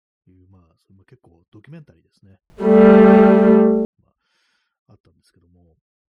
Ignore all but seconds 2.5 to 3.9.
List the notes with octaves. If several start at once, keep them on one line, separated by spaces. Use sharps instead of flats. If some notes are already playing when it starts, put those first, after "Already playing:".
G3 A3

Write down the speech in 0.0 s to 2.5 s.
いう、まあ、それも結構ドキュメンタリーですね。